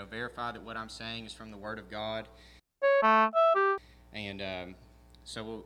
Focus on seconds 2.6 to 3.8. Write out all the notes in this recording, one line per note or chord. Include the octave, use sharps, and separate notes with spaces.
C#5
A3
E5
G4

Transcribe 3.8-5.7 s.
and um, so we'll